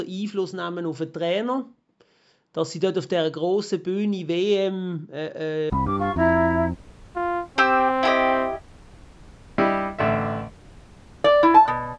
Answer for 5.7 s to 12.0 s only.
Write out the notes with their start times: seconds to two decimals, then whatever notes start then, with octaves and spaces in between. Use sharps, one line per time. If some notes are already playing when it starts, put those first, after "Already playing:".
5.72 C2 B5
5.86 G2 D6
5.99 F4 C#6
6.16 F2 E4 E5 A#5
7.16 F4
7.58 C4 G4 G5 E6
8.03 E4 G4 D#5
9.58 G3 D4 E4 G4 D#5
9.99 A1 D3 E5
11.24 D5
11.43 E4
11.54 A5
11.68 B2